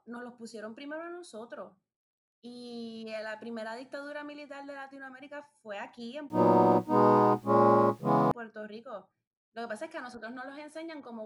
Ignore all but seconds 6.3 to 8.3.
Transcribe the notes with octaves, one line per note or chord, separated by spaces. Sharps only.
A#2 F#3 B3 D#4
B2 G#3 B3 D#4
A#2 G#3 C#4
C#3 E3 G#3 B3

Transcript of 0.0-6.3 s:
nos lo pusieron primero a nosotros. Y la primera dictadura militar de Latinoamérica fue aquí, en